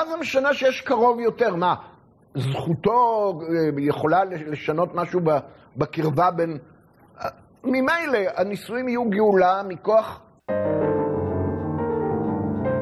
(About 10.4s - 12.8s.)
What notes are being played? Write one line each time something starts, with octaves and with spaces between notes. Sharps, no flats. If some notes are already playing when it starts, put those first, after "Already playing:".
G2 C5 D#5
D#3 A#4 D5
G1 A4 C5
G2
F#1
F#2
D#2
D#3
D#2 A#4
A4
D#3
G4 A#4
A1
G2
D2
C3
C5